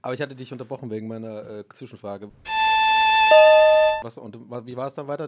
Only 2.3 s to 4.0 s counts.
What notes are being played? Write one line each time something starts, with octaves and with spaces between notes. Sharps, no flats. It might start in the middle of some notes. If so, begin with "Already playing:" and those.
A5
D#5